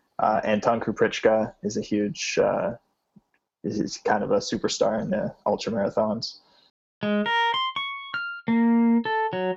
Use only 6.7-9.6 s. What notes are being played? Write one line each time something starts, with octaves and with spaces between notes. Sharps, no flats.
G#3
A#4
C6
C#6
F6
A#3
A4
F#3